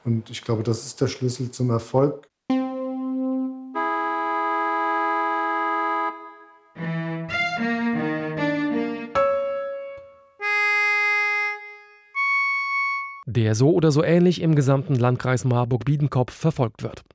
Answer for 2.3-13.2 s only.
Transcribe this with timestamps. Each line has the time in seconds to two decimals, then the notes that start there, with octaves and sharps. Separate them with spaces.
2.50 C4
3.75 E4 G#4
6.79 E3
7.31 F5
7.60 A#3
7.95 D#3
8.37 D4
8.71 A#3
9.15 C#5 E6
10.42 G#4
12.17 C#6